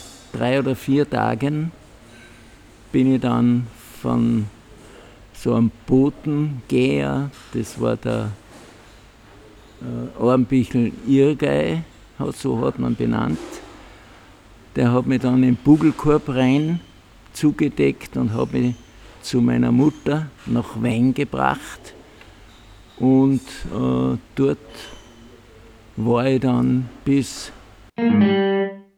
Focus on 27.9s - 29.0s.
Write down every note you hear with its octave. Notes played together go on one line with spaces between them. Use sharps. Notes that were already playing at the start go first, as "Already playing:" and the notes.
A#3
G#2
G3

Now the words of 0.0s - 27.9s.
drei oder vier Tagen bin ich dann von so einem Botengeher, das war der äh, Ornbichel Irgei, so hat man benannt, der hat mich dann im Bugelkorb rein zugedeckt und hat mich zu meiner Mutter nach Wein gebracht. Und äh, dort war ich dann, bis